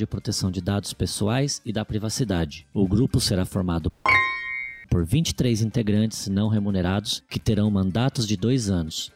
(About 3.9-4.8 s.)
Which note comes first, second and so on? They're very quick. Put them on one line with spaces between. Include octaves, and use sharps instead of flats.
C6 C#7 C7 A#6